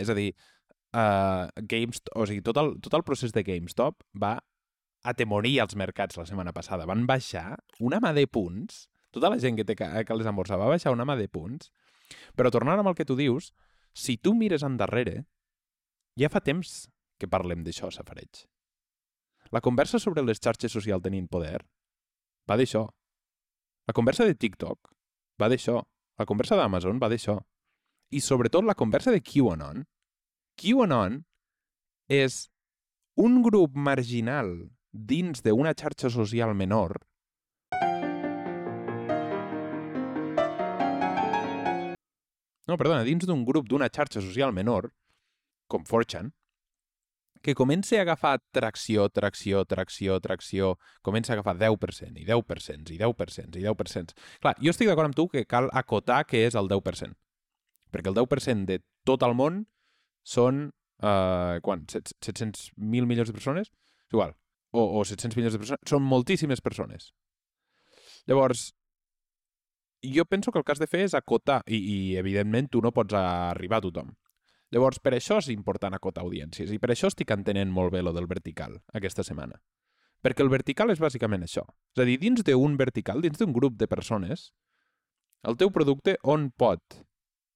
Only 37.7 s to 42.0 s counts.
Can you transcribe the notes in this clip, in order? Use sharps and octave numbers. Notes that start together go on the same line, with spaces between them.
F#5
F3 F5 G5
D4
D4
F3
A#2
A#2
D#3 D#5 F5
G3
D#3
D#3
C4
D#3
F4 D5 E5
F#3 D#5 F5
C#4 F5 G5
F#3 F#5 G#5
G5 A5
A3
G#5 A#5
C#4
F3 F#5 G#5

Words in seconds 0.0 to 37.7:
És a dir, uh, GameStop, o sigui, tot el, tot el procés de GameStop va atemorir els mercats la setmana passada. Van baixar una mà de punts, tota la gent que té que les en borsa va baixar una mà de punts, però tornant amb el que tu dius, si tu mires endarrere, ja fa temps que parlem d'això, Safareig. La conversa sobre les xarxes socials tenint poder va d'això. La conversa de TikTok va d'això. La conversa d'Amazon va d'això. I sobretot la conversa de QAnon. QAnon és un grup marginal dins d'una xarxa social menor